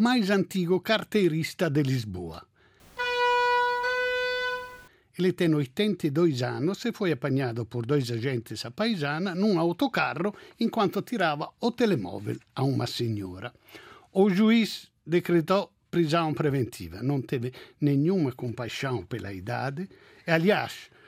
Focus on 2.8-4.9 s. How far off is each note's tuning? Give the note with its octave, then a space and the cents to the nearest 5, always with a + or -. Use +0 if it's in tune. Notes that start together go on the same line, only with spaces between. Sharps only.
B4 -20
B4 +20